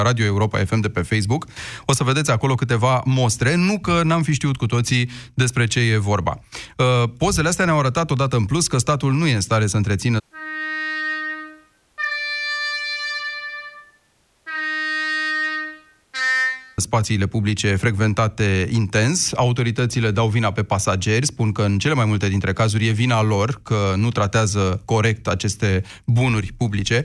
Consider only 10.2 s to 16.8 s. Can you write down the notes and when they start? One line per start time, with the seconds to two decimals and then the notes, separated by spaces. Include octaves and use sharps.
10.34 D#4
12.00 D5
14.49 D#4
16.14 C4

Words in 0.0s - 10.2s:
Radio Europa FM de pe Facebook. O să vedeți acolo câteva mostre, nu că n-am fi știut cu toții despre ce e vorba. Pozele astea ne-au arătat odată în plus că statul nu e în stare să întrețină